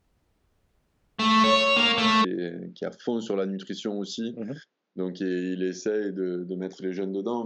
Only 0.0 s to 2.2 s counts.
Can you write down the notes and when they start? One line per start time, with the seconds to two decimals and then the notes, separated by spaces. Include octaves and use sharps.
1.19 A3
1.44 C#5
1.76 A#3
1.98 A3